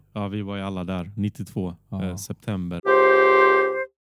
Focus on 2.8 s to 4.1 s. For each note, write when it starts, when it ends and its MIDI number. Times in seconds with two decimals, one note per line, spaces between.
2.86 3.82 37
2.86 3.82 67
2.86 3.82 72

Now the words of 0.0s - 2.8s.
ja, vi var ju alla där. 92, Ja. eh, september.